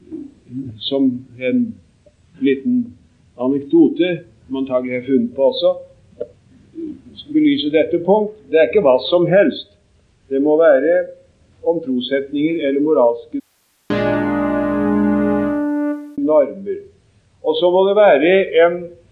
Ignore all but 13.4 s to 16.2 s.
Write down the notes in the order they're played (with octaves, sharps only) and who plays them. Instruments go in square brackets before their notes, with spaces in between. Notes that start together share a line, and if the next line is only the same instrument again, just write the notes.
[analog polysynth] G#1 A#2 G#3 [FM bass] D4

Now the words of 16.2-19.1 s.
normer. Og så må det være en